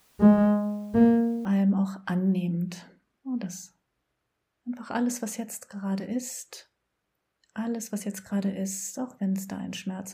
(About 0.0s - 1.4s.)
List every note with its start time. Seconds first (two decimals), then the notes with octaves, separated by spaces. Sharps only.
0.20 G#3
0.95 A#3